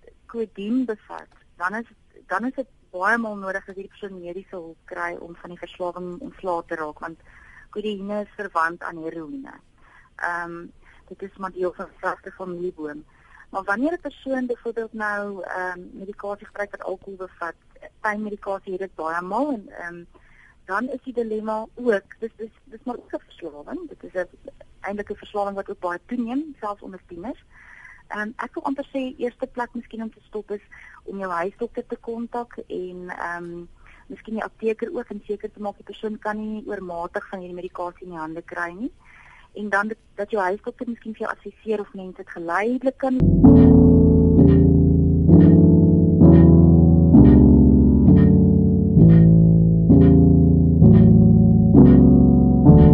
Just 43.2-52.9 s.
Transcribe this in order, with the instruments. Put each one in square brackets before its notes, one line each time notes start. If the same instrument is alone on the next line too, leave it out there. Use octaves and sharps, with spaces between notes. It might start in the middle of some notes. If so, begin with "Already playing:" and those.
Already playing: [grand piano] G1 F#2 E3
E2 B2 A3 C#4
E2 C#3 G3
F#2 E3 A3 D4
E2 C#3 F#3 C#4 E4
C#2 B2 G3 D4
F#2 D3 A3
A1 A2 E3
E2 C#3 G3
A1 A2 F#3
C#2 C#3 F#3 B3
E1 D2 D3